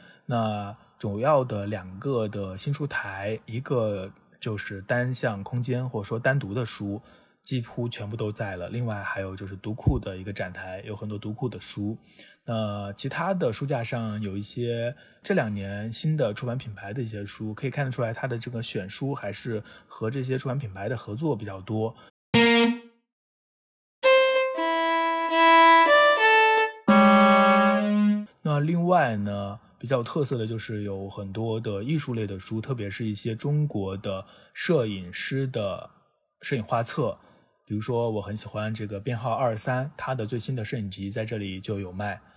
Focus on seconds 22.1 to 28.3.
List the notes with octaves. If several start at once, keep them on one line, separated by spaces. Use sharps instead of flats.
A#3
C5
E4
E4
D5
A4
G3 G#3 C#5